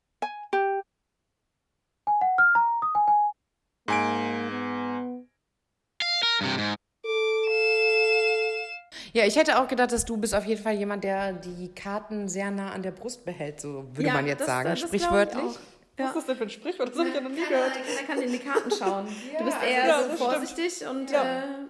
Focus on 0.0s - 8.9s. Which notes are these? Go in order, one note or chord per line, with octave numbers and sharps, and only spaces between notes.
G#5
G4
G#5
F#5
F6
A#5
D#6
G#5
G#5
G#2 A#3 G#5 D7
B3
F5
A#4
G2 C3
G#2
A4 D6
F5 E7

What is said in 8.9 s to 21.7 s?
Ja, ich hätte auch gedacht, dass du bist auf jeden Fall jemand, der die Karten sehr nah an der Brust behält, so würde Ja, man jetzt das- sagen, das sprichwörtlich. auch. Was Ja. ist das denn für ein Sprichwort? Das habe ich ja noch nie gehört. keiner kann in die Karten schauen. du bist eher Ja, so vorsichtig und Ja, äh,